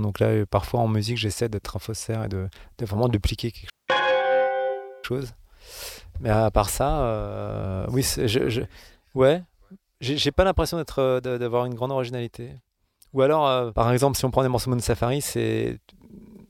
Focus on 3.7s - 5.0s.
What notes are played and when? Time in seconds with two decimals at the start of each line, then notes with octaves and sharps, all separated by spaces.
3.90 F#4 C5 G#5
4.10 G4 F#5